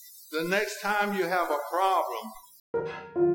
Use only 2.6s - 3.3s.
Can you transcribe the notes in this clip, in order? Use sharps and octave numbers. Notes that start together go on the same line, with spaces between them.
A#4
F4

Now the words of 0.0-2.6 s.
the next time you have a problem,